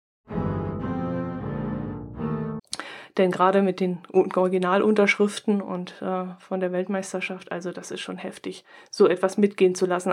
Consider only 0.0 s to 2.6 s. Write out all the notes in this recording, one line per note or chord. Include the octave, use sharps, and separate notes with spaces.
G1 F2 E3 G#3 A3
F2 B2 F3 C4
A#1 G#2 D3
D#2 D#3 E3 A3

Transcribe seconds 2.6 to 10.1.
Denn gerade mit den Originalunterschriften und äh, von der Weltmeisterschaft, also das ist schon heftig, so etwas mitgehen zu lassen.